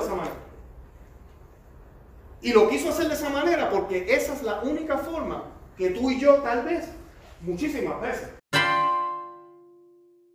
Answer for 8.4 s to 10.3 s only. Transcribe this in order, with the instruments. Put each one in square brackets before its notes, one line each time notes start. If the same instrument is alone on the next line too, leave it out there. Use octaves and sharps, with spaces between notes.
[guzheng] F4 D5 G5 A5 B5 C6